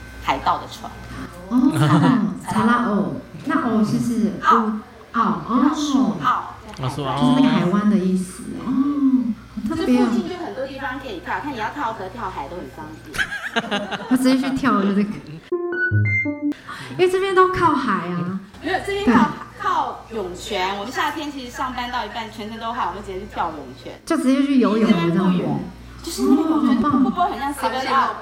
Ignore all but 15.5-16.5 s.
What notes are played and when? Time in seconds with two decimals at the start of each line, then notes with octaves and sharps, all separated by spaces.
15.52 F4
15.72 F#6
15.91 G#2
16.05 C7
16.25 D4